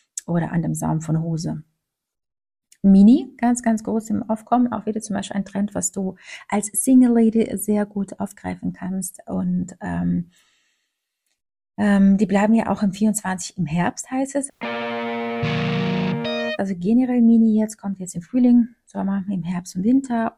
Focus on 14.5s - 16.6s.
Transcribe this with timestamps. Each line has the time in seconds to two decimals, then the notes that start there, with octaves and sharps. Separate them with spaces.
14.63 A#3 D5
15.43 D#3 F#3
16.25 D#5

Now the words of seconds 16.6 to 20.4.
Also generell Mini jetzt kommt jetzt im Frühling, Sommer, im Herbst und Winter.